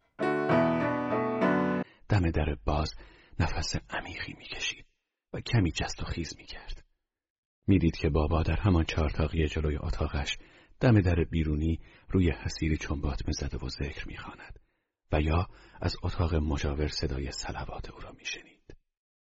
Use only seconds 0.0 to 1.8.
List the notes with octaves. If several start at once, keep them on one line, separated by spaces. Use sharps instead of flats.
D3 A3 F#4
E2 B2 B3 E4
B2 B3 D4
B2 A3 E4
F#2 D3 B3 D4 F#4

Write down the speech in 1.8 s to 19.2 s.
دم در باز نفس عمیقی می‌کشید و کمی جست و خیز می‌کرد. می‌دید که بابا در همان چهارتاقی جلوی اتاقش دم در بیرونی روی حسیری چنبات مزده و ذکر می‌خواند و یا از اتاق مجاور صدای سلوات او را میشنید.